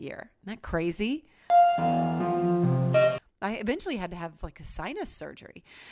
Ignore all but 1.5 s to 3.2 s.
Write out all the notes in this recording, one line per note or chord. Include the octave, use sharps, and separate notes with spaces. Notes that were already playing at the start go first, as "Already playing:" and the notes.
Already playing: F5
E2
F3
C3
D#5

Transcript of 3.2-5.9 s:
I eventually had to have like a sinus surgery